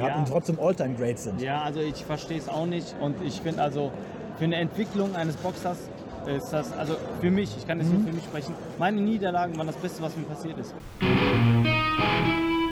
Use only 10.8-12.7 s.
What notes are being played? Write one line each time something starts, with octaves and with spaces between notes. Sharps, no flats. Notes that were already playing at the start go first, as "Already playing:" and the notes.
G2 C3 F#3
C#4 F4 G4 G#4 B4
A#2
D#4
B2 E3 G#3 G#5
E4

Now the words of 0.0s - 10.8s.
hatten und trotzdem Alltime Great sind. Ja, also ich verstehe es auch nicht und ich finde also für eine Entwicklung eines Boxers ist das, also für mich, ich kann jetzt Mhm. nur für mich sprechen, meine Niederlagen waren das Beste, was mir passiert ist.